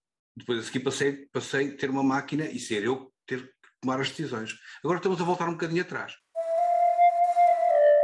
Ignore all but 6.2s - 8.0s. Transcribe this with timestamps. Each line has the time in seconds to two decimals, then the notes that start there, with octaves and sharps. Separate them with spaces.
6.36 E5
6.58 F5
7.25 F5
7.47 E5
7.70 D5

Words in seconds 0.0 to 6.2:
Depois a seguir passei, passei a ter uma máquina e ser eu ter que tomar as decisões. Agora estamos a voltar um bocadinho atrás.